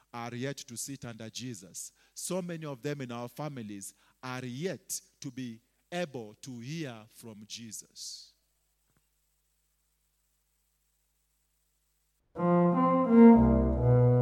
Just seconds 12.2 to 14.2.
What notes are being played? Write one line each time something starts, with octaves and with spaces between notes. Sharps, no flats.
F3
C4
A#3
C2
B2